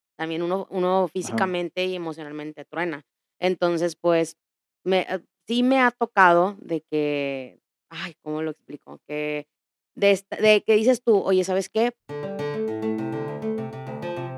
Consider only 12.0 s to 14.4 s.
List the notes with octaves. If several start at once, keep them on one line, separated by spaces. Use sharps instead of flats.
D3
G3
D3
A3
A2
A3
C3
D3
D2
A3
C3
C3
D2
F3
C3